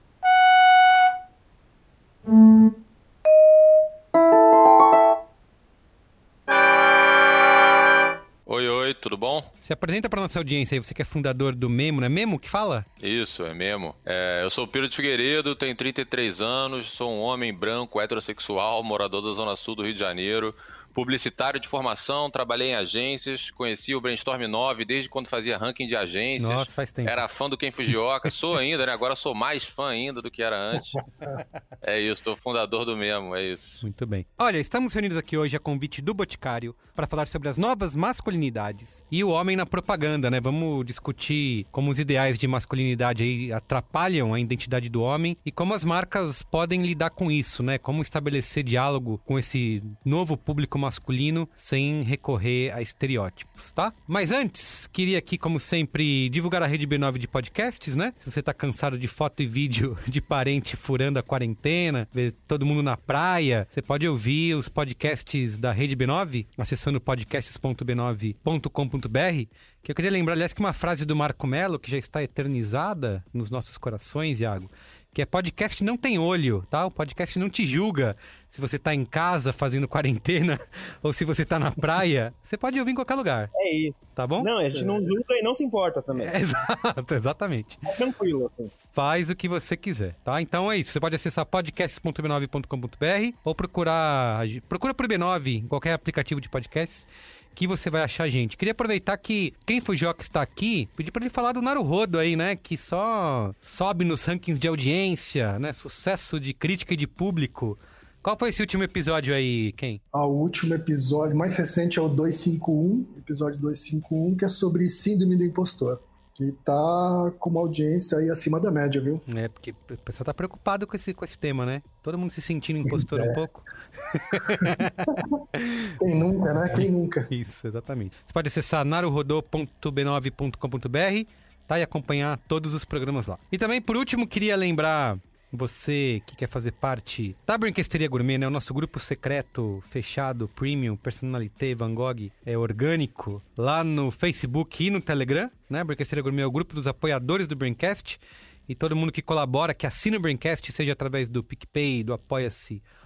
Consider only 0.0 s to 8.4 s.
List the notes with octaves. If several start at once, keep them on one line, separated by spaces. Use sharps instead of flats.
F#5
A3
D#5
E4
A4
C6
G5
C#6
E5
E3 G3 C#4 D5 G5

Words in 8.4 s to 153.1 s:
Oi, oi, tudo bom? Se apresenta para nossa audiência aí, você que é fundador do Memo, não é Memo que fala? Isso, é Memo. É, eu sou o Pedro de Figueiredo, tenho 33 anos, sou um homem branco, heterossexual, morador da Zona Sul do Rio de Janeiro publicitário de formação, trabalhei em agências, conheci o Brainstorm 9 desde quando fazia ranking de agências. Nossa, faz tempo. Era fã do Ken Fujioka, sou ainda, né? Agora sou mais fã ainda do que era antes. é isso, estou fundador do mesmo, é isso. Muito bem. Olha, estamos reunidos aqui hoje a convite do Boticário para falar sobre as novas masculinidades e o homem na propaganda, né? Vamos discutir como os ideais de masculinidade aí atrapalham a identidade do homem e como as marcas podem lidar com isso, né? Como estabelecer diálogo com esse novo público masculino sem recorrer a estereótipos, tá? Mas antes, queria aqui, como sempre, divulgar a rede B9 de podcasts, né? Se você tá cansado de foto e vídeo de parente furando a quarentena, ver todo mundo na praia, você pode ouvir os podcasts da rede B9 acessando podcasts.b9.com.br. Que eu queria lembrar, aliás, que uma frase do Marco Melo, que já está eternizada nos nossos corações, Iago, que é podcast não tem olho, tá? O podcast não te julga se você tá em casa fazendo quarentena ou se você tá na praia. Você pode ouvir em qualquer lugar. É isso. Tá bom? Não, a gente não julga e não se importa também. É, exato, exatamente. É tranquilo. Assim. Faz o que você quiser, tá? Então é isso. Você pode acessar podcasts.b9.com.br ou procurar. Procura por B9 em qualquer aplicativo de podcasts que você vai achar a gente. Queria aproveitar que quem Fujoca está aqui, pedir para ele falar do Naruhodo aí, né? Que só sobe nos rankings de audiência, né? Sucesso de crítica e de público. Qual foi esse último episódio aí, quem? Ah, o último episódio, mais recente é o 251, episódio 251, que é sobre síndrome do impostor que tá com uma audiência aí acima da média, viu? É, porque o pessoal tá preocupado com esse, com esse tema, né? Todo mundo se sentindo impostor é. um pouco. Quem nunca, né? Quem nunca? Isso, exatamente. Você pode acessar naruhodô.b9.com.br tá? E acompanhar todos os programas lá. E também, por último, queria lembrar você que quer fazer parte da Brinquesteria Gourmet, né? O nosso grupo secreto, fechado, premium, personalité, Van Gogh, é orgânico, lá no Facebook e no Telegram, né? Brinquesteria Gourmet é o grupo dos apoiadores do Braincast. E todo mundo que colabora, que assina o Braincast, seja através do PicPay, do Apoia-se